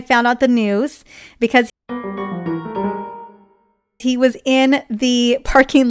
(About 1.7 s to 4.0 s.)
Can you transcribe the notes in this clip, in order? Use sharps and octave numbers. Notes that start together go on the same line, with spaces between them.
A#3 B3
G3
G3 F#4
F3
E3 A#4
A3
G3 A#4
G#3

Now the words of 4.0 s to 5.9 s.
he was in the parking